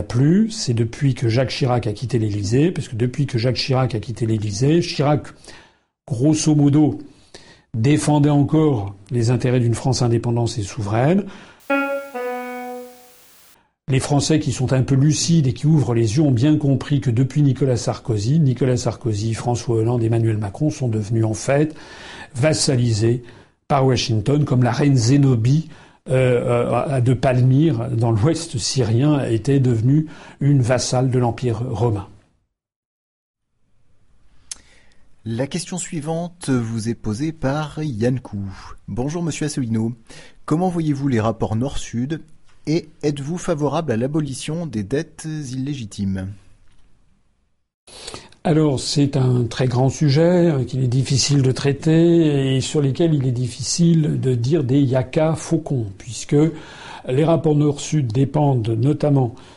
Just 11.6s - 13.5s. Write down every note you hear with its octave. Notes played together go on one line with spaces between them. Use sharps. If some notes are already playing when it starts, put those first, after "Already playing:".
C#4
B3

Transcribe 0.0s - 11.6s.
plus, c'est depuis que Jacques Chirac a quitté l'Élysée, parce que depuis que Jacques Chirac a quitté l'Élysée, Chirac, grosso modo, défendait encore les intérêts d'une France indépendante et souveraine.